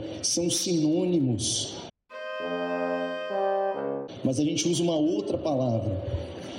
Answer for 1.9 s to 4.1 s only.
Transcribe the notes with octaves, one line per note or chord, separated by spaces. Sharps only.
C5 D#5
F2
G3
C#2